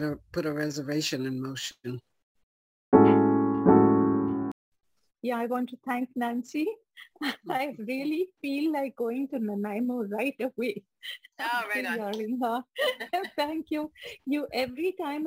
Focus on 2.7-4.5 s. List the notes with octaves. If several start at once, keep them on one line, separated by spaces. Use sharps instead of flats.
A2 G#3 C#4 F#4 A4
A2 G#3 C#4 F#4 A4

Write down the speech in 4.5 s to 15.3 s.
Yeah, I want to thank Nancy. I really feel like going to Nanaimo right away. Oh, right on. Thank you. You every time